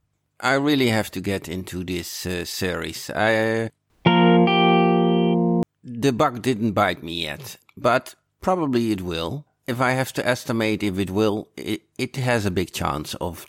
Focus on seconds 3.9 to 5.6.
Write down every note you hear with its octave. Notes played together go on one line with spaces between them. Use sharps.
F3 A#3 A#4
G4